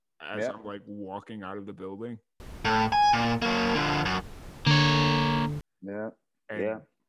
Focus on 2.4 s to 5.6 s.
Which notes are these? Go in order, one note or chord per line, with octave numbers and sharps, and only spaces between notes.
A2
G#5
A#2
F#3 A#3
D3 F3
F#2
D3 A#3 C#5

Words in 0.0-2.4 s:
as Yeah. I'm like walking out of the building.